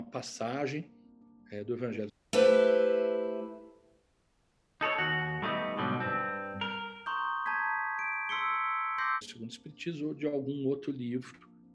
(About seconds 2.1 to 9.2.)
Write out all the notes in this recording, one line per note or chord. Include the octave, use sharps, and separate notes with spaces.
A3 E4 G4 B4 C5
D#4 A4 B4 C#5
D#2 F#4
G3 A3 B3 D#4
G#2 B2 D3 F#3 G3
G2 C4
A#4
A#5 C6 C#6 D#6 G6
A5 A#5 G6 G#6 B6
D7
C6 E6 B6 C#7 G7
C6 D6 E6 G6 A#6 C7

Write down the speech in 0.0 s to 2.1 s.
passagem é, do Evangelho